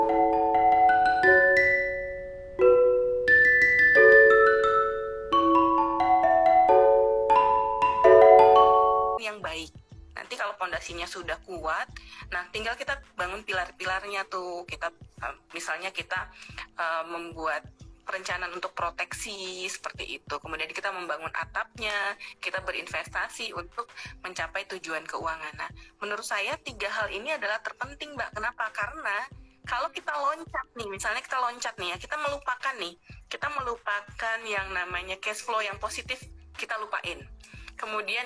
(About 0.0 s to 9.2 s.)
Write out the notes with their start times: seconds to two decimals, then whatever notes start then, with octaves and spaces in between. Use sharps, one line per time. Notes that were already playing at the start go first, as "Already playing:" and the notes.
Already playing: E4 A4 C#5 A5
0.09 F#5
0.33 A5
0.55 F#5
0.72 F#5
0.89 F#6
1.06 F#6
1.23 F#4 C#5 A6
1.57 B6
2.59 F#4 B4
3.28 A6
3.45 B6
3.62 B6
3.79 A6
3.95 F#4 A4 C#5 A6
4.12 A6
4.30 E6
4.47 F#6
4.64 E6
5.32 E4 C#5 C#6
5.55 B5
5.78 A5
6.00 F#5
6.23 E5
6.46 F#5
6.69 F#4 A4 C#5 A5
7.30 A5
7.36 B5
7.82 B5
8.04 F#4 A4 C#5 E5
8.22 F#5
8.39 A5
8.56 C#6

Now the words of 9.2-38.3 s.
yang baik. Nanti kalau pondasinya sudah kuat, nah tinggal kita bangun pilar-pilarnya tuh. Kita eh, misalnya kita uh, membuat perencanaan untuk proteksi seperti itu. Kemudian kita membangun atapnya, kita berinvestasi untuk mencapai tujuan keuangan. Nah, menurut saya tiga hal ini adalah terpenting, Mbak. Kenapa? Karena kalau kita loncat nih, misalnya kita loncat nih ya, kita melupakan nih, kita melupakan yang namanya cash flow yang positif, kita lupain. Kemudian